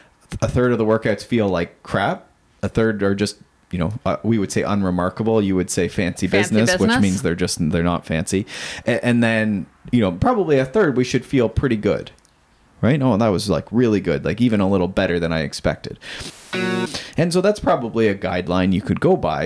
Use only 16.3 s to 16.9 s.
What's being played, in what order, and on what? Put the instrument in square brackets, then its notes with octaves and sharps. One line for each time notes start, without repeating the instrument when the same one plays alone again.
[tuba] A#2 [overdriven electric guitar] F#3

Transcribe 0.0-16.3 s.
a third of the workouts feel like crap. A third are just you know uh, we would say unremarkable. You would say fancy, Fancy business, which means they're just they're not fancy. And, and then you know probably a third we should feel pretty good right? Oh that was like really good like even a little better than i expected.